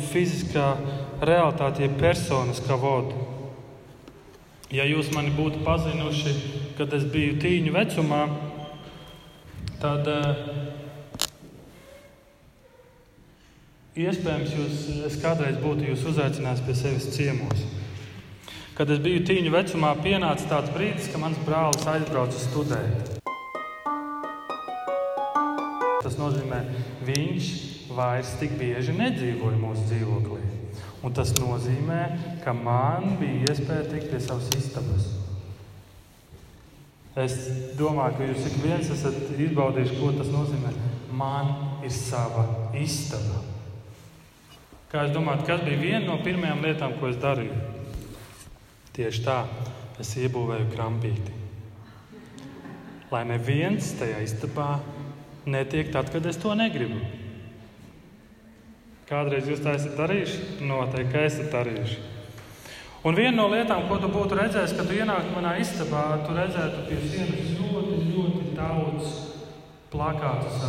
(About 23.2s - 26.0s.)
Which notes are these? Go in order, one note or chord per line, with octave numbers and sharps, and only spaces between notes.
C6
D#5
D4
D#5
D#6
F#5
C#5
G#5
D4
D6
B4